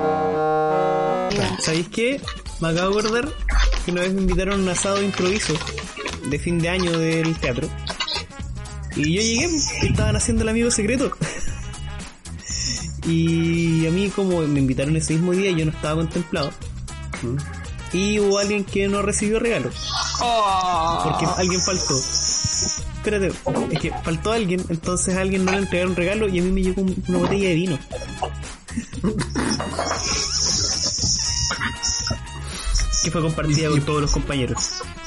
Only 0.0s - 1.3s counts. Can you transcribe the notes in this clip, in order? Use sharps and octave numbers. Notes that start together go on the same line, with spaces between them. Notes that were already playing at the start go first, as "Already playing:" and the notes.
Already playing: F#2 D#3
D#3
F#3
B3